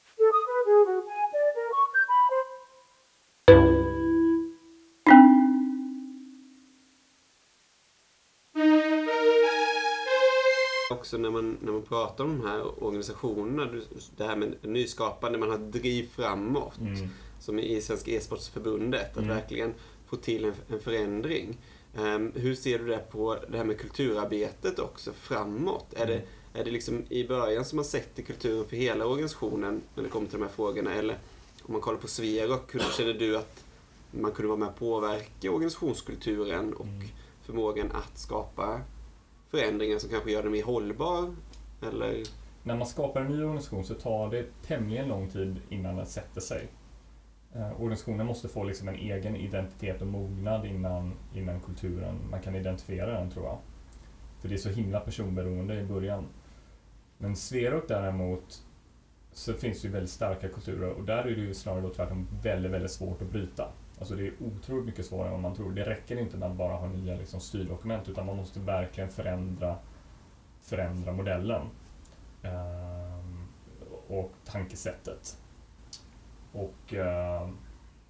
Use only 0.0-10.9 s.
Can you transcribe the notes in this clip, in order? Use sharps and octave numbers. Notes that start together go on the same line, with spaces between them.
A4
D#6
B4
G#4
F#4
G#5
D5
A#4
C#6
G6
B5
C5
C#2 G2 E4 B4
C4 D4 D#4
D#4
A#4
G#5
C5
C6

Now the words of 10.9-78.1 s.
också när man, när man pratar om de här organisationerna. Det här med nyskapande, man har driv framåt. Mm. Som i Svenska e-sportsförbundet. Att mm. verkligen få till en, en förändring. Um, hur ser du det på det här med kulturarbetet också framåt? Mm. Är, det, är det liksom i början som man sätter kulturen för hela organisationen när det kommer till de här frågorna? Eller om man kollar på Sverok, hur känner du att man kunde vara med och påverka organisationskulturen och mm. förmågan att skapa förändringar som kanske gör den mer hållbar? Eller? När man skapar en ny organisation så tar det tämligen lång tid innan den sätter sig. Eh, organisationen måste få liksom en egen identitet och mognad innan, innan kulturen, man kan identifiera den tror jag. För det är så himla personberoende i början. Men Sverok däremot så finns det ju väldigt starka kulturer och där är det ju snarare då tvärtom väldigt, väldigt svårt att bryta. Alltså det är otroligt mycket svårare än vad man tror. Det räcker inte med att bara ha nya liksom, styrdokument utan man måste verkligen förändra, förändra modellen ehm, och tankesättet. Och eh,